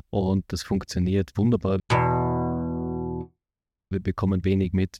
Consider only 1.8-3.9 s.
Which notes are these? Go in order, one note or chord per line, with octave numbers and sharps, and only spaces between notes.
E2 B2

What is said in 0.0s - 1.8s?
und das funktioniert wunderbar.